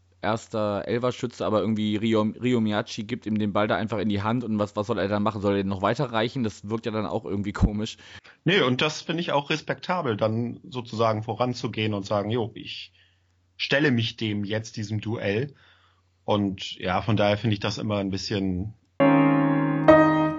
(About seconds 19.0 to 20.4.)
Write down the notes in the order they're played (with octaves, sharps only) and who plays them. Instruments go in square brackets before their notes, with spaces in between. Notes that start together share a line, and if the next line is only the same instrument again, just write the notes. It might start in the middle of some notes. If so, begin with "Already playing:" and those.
Already playing: [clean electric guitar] D#3 G#3 C4 F4 A#4 [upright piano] C#4 C#5
[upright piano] D#4 D#5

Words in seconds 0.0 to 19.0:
erster Elverschütze, aber irgendwie Rio, Rio Miyachi gibt ihm den Ball da einfach in die Hand und was, was soll er dann machen? Soll er den noch weiterreichen? Das wirkt ja dann auch irgendwie komisch. Nee, und das finde ich auch respektabel, dann sozusagen voranzugehen und sagen, jo, ich stelle mich dem jetzt, diesem Duell. Und ja, von daher finde ich das immer ein bisschen,